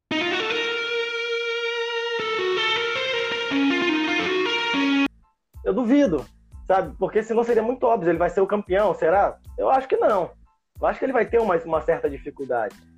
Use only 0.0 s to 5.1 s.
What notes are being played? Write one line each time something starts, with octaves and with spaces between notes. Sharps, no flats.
D#4
F4
F#4
A4
A#4
A4
F#4
A4
A#4
C5
A#4
A#4
C#4
F4
F4
D#4
F4
A4
F#4
A#4
C#4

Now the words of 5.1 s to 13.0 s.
Eu duvido, sabe? Porque senão seria muito óbvio, ele vai ser o campeão, será? Eu acho que não. Eu acho que ele vai ter uma, uma certa dificuldade.